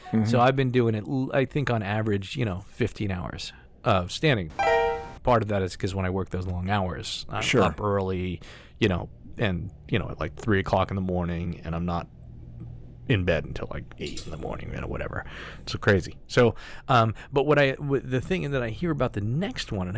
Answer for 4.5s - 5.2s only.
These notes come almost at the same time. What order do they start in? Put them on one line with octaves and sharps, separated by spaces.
G5 E5 A#4